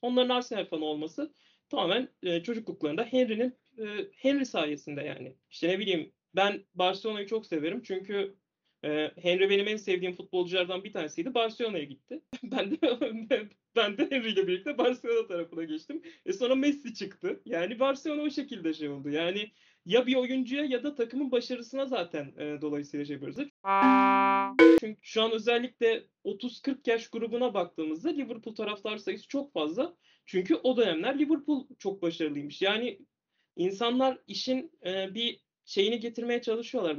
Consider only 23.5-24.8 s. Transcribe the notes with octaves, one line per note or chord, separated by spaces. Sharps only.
G3
C4
E4 A#4 B4